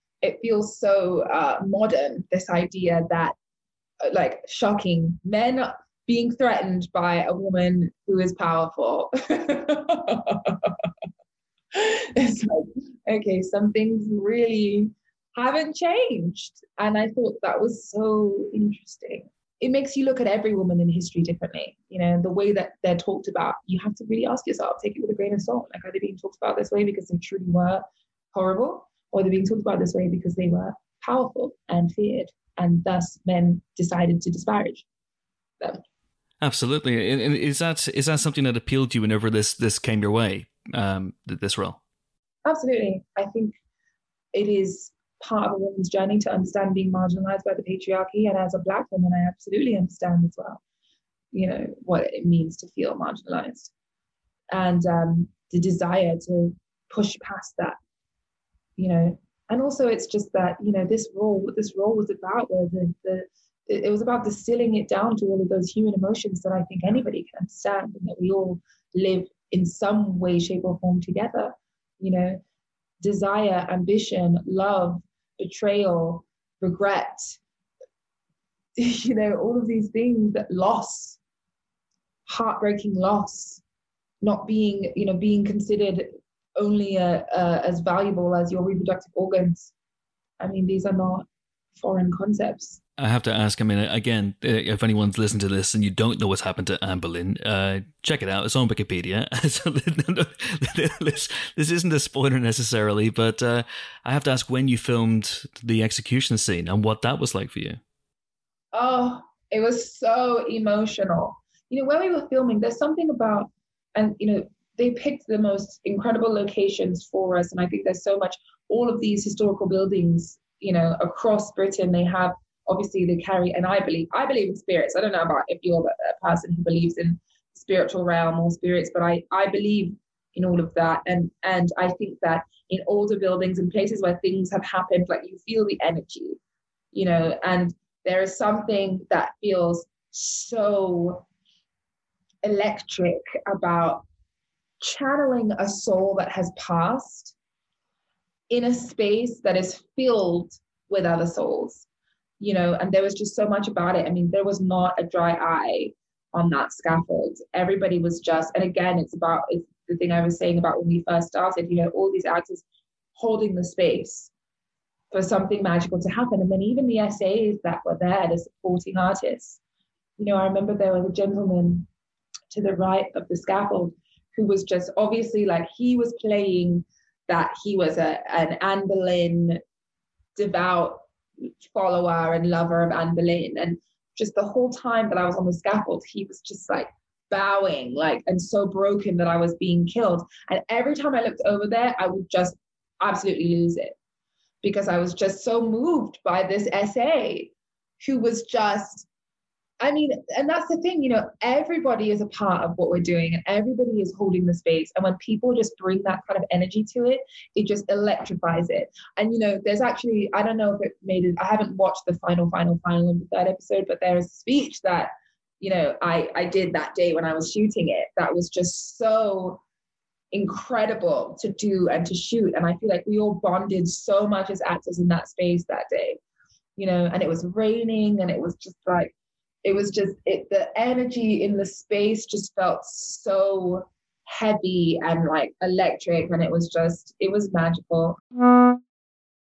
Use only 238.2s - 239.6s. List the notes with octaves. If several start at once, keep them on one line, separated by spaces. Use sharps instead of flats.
B3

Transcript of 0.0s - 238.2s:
it feels so uh, modern this idea that uh, like shocking men being threatened by a woman who is powerful it's like okay some things really haven't changed and i thought that was so interesting it makes you look at every woman in history differently you know the way that they're talked about you have to really ask yourself take it with a grain of salt like are they being talked about this way because they truly were horrible or they're being talked about this way because they were powerful and feared and thus men decided to disparage them Absolutely. And- and Is that is that something that appealed to you whenever this this came your way? Um, this role. Absolutely. I think it is part of a woman's journey to understand being marginalized by the patriarchy. And as a Black woman, I absolutely understand as well. you know, what it means to feel marginalized. And um, the desire to push past that, you know. And also it's just that, you know, this role, what this role was about, where the, the it was about distilling it down to all of those human emotions that I think anybody can understand and that we all live in some way, shape, or form together. You know, desire, ambition, love, betrayal, regret, you know, all of these things that loss, heartbreaking loss, not being, you know, being considered only uh, uh, as valuable as your reproductive organs. I mean, these are not foreign concepts. I have to ask. I mean, again, uh, if anyone's listened to this and you don't know what's happened to Anne Boleyn, uh, check it out. It's on Wikipedia. this, this isn't a spoiler necessarily, but uh, I have to ask when you filmed the execution scene and what that was like for you. Oh, it was so emotional. You know, when we were filming, there's something about, and you know, they picked the most incredible locations for us, and I think there's so much. All of these historical buildings, you know, across Britain, they have obviously they carry and i believe i believe in spirits. I don't know about if you're a person who believes in spiritual realm or spirits but i i believe in all of that. And and i think that in older buildings and places where things have happened like you feel the energy you know and there is something that feels so electric about channeling a soul that has passed in a space that is filled with other souls you know, and there was just so much about it. I mean, there was not a dry eye on that scaffold. Everybody was just, and again, it's about it's the thing I was saying about when we first started, you know, all these actors holding the space for something magical to happen. And then even the SAs that were there, the supporting artists. You know, I remember there was a gentleman to the right of the scaffold who was just obviously like he was playing that he was a an Anne Boleyn devout follower and lover of Anne Boleyn. And just the whole time that I was on the scaffold, he was just like bowing, like, and so broken that I was being killed. And every time I looked over there, I would just absolutely lose it because I was just so moved by this SA who was just I mean, and that's the thing, you know, everybody is a part of what we're doing and everybody is holding the space. And when people just bring that kind of energy to it, it just electrifies it. And, you know, there's actually, I don't know if it made it, I haven't watched the final, final, final of the third episode, but there is a speech that, you know, I, I did that day when I was shooting it that was just so incredible to do and to shoot. And I feel like we all bonded so much as actors in that space that day, you know, and it was raining and it was just like, it was just it the energy in the space just felt so heavy and like electric and it was just it was magical.